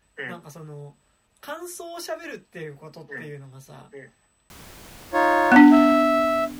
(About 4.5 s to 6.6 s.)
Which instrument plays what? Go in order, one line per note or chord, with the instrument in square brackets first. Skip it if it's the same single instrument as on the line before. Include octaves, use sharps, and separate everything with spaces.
[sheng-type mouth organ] D#4 F4 C#5
[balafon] B3 D4
[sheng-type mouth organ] E5